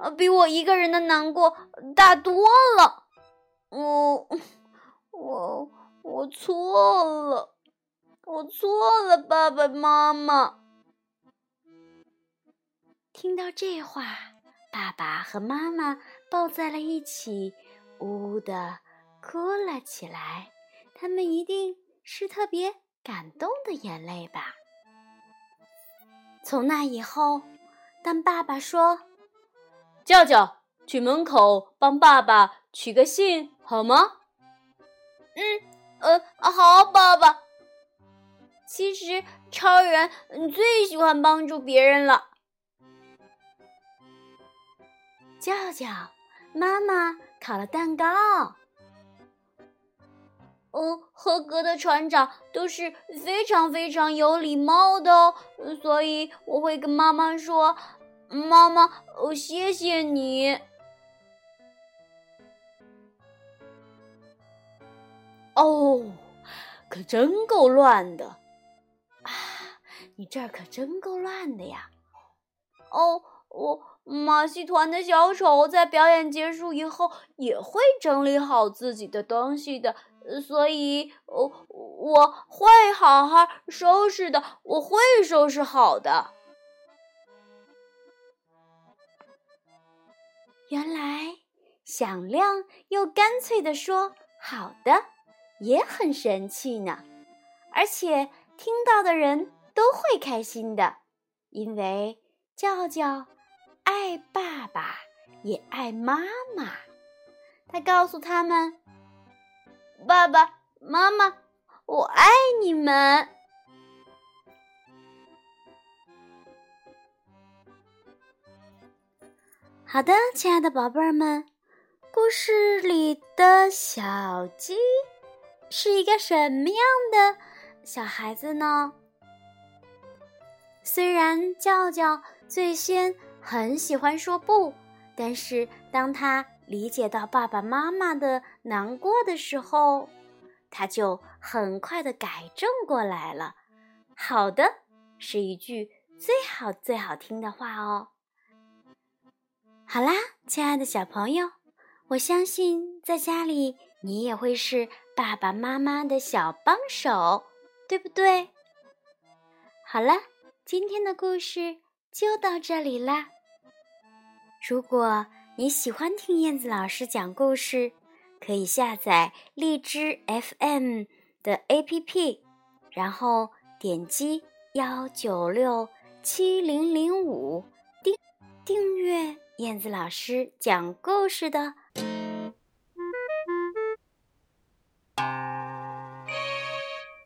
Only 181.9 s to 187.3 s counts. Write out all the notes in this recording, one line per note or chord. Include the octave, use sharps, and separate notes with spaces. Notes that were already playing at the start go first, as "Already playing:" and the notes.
F3 A3 D#4
F4
B4
D#5
F4
A4
C3 G#5
C#5 D#5 D7